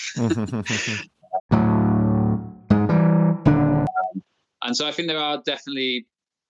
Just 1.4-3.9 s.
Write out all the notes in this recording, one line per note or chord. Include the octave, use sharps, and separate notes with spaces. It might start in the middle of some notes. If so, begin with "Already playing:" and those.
D2 A2 F#3
G#2 G#3
E3 G3
D#1 D3 D4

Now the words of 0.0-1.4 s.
um,